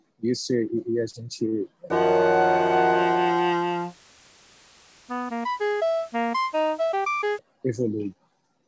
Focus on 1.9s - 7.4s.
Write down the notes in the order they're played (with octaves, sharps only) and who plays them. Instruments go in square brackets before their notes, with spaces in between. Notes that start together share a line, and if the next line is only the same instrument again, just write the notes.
[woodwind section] F#2 D#3 F#5 [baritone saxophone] F3
[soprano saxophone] B3
A#3
B5
G#4
E5
A#3
C6
D#4
E5
G4
D6
G#4